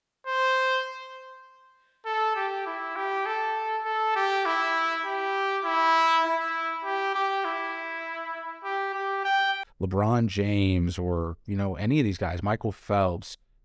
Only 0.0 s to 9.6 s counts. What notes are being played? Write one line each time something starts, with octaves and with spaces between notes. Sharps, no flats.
C5
A4
G4
E4
G4
A4
A4
G4
E4
G4
E4
E4
G4
G4
E4
G4
G4
G5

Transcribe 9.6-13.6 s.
LeBron James or, you know, any of these guys, Michael Phelps,